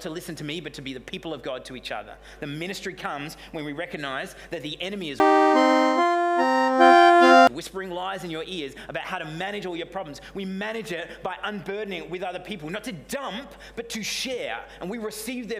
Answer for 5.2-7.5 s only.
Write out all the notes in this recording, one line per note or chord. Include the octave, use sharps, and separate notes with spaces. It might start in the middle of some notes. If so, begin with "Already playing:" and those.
Already playing: D#4 G4
C4 C6
F4
C4 A#5
F4 G5
C4 F5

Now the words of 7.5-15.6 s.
whispering lies in your ears about how to manage all your problems. We manage it by unburdening it with other people, not to dump, but to share. And we receive their